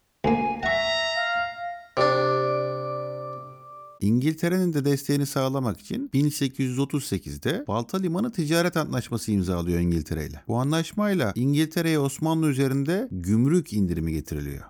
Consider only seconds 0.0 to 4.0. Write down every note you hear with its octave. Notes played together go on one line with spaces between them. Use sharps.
D2 A#3 G#5
E5 F#5 A#5 C#6
F5
C3 D4 D5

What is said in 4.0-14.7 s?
İngiltere'nin de desteğini sağlamak için 1838'de Balta Limanı Ticaret Antlaşması imzalıyor İngiltere ile. Bu anlaşmayla İngiltere'ye Osmanlı üzerinde gümrük indirimi getiriliyor.